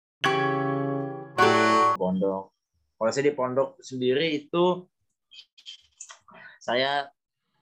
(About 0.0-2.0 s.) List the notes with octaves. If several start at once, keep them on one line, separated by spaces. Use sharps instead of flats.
C#3 E3 G4 C#6 G#6 F#7
A2 F#3 F#4 G4 A4 C#5 D5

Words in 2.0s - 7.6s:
pondok. Kalau saya di pondok sendiri itu saya